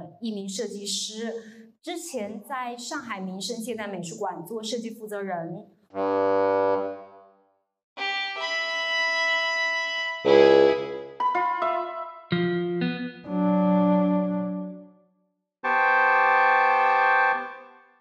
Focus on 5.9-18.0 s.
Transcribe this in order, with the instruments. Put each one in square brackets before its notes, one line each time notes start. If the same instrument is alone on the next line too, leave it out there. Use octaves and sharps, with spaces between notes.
[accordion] G2
[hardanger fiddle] G4
E5 B5
[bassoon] C#2 [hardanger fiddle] E4 G#4
[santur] B5
F4
E5
[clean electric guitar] F3
B3
[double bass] F#3 D4
[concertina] B3 G4 C5 G5 A5 C#6